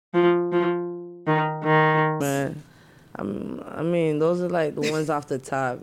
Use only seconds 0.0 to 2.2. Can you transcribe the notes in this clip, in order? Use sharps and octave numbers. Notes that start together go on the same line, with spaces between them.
F3
F3
D#3
D#3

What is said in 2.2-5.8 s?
man. I'm, I mean, those are like the ones off the top.